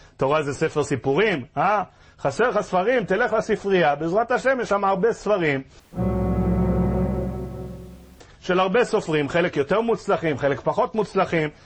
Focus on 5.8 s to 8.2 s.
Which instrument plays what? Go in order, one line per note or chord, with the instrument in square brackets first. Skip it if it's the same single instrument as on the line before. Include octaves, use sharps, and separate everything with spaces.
[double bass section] C2 A2 C3 F3 F#3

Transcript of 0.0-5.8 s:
תורה זה ספר סיפורים? אה? חסר לך ספרים? תלך לספרייה, בעזרת השם יש שם הרבה ספרים